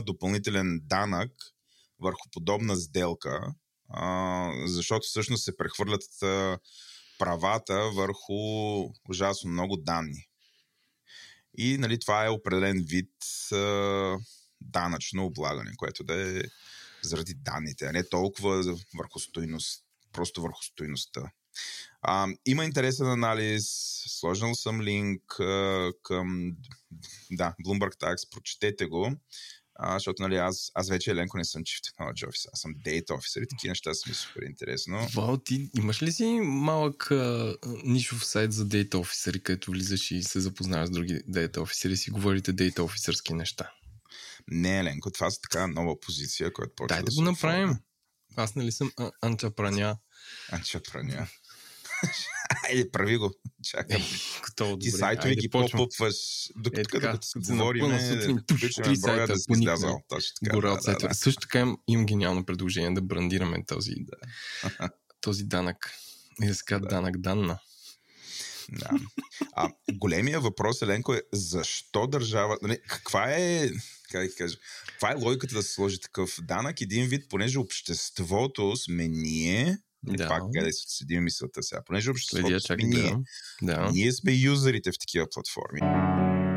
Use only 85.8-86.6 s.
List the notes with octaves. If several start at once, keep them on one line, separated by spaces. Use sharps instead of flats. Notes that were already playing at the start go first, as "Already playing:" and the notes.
Already playing: F#2 D3 F#3 E5 F#5
F#2
F#3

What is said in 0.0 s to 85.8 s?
допълнителен данък върху подобна сделка, а, защото всъщност се прехвърлят а, правата върху ужасно много данни. И нали, това е определен вид а, данъчно облагане, което да е заради данните, а не толкова върху стойност, просто върху стойността. А, има интересен анализ, сложил съм линк а, към да, Bloomberg Tax, прочетете го а, защото нали, аз, аз вече Еленко не съм Chief Technology Officer, аз съм Data Officer и такива неща са ми супер интересно. Вау, ти имаш ли си малък а, нишов сайт за Data Officer, където влизаш и се запознаваш с други Data Officer и си говорите Data Officerски неща? Не, Еленко, това е така нова позиция, която почва Дай да, да го направим. Аз нали съм анчапраня. Анчапраня. Айде, прави го. Чакам. Готово, Ти сайтове ги попупваш. Докато, е, докато се говорим, три сайта да си излязал. Гора от сайта. Също така им, имам гениално предложение да брандираме този, да. този данък. И да се казва да. данък данна. Да. А големия въпрос, Еленко, е защо държава... Нали, каква е как да кажа, каква е логиката да се сложи такъв данък? Един вид, понеже обществото сме ние, да. Пак къде се седим мисълта сега. Понеже обществото сме ние. Да. Ние сме юзерите в такива платформи.